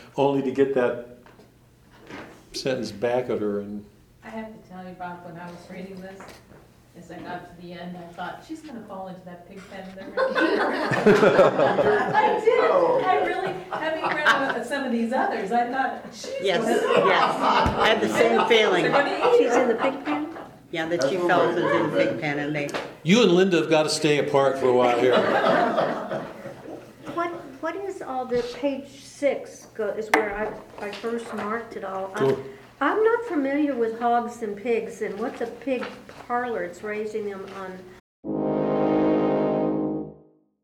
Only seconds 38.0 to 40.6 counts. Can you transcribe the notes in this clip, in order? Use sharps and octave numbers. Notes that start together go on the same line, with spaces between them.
D2 D#3 G#3 C4 D#4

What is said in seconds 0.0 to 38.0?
Only to get that sentence back at her and I have to tell you, Bob, when I was reading this, as I got to the end, I thought, she's gonna fall into that pig pen they're gonna eat her. I did, I really, having read some of these others, I thought, she's Yes, gonna. yes. I had the same feeling. They're gonna eat She's in the pig pen? Yeah, that two fellows was in the pig pen and they, you and Linda have got to stay apart for a while here. What, what is all the, page six go, is where I, I first marked it all. I'm- I'm not familiar with hogs and pigs and what's a pig parlor? It's raising them on